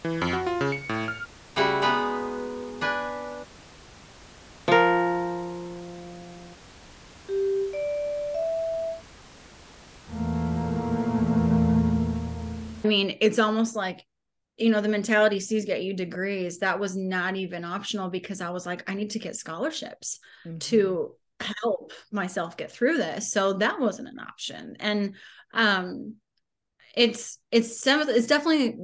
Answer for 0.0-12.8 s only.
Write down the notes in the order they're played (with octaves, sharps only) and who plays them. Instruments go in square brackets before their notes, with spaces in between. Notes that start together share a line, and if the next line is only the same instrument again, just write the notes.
[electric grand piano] E3
F2
F#4
F4
C#3
C#7
A2
F6
[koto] C#3 G3 A3 E4 F#4
G#3 B3 D#4 B4
D4 B4 G#5
[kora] F3 A#4
[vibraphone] G4
D5
E5
[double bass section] E2 A#2 A3 A#3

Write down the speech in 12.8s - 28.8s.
mean, it's almost like you know the mentality sees get you degrees that was not even optional because i was like i need to get scholarships mm-hmm. to help myself get through this so that wasn't an option and um it's it's some it's definitely